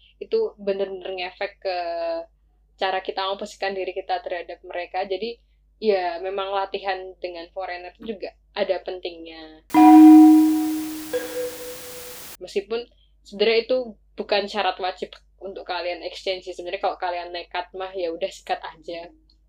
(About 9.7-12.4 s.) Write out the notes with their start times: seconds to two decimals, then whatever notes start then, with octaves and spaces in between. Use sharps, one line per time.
9.74 D#4 F#5
11.13 B4